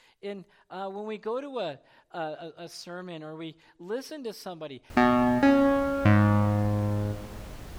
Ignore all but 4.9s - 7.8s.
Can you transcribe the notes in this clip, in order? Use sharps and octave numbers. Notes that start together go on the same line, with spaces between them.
B2
C#4
G#2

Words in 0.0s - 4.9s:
in uh, when we go to a, a, a sermon or we listen to somebody.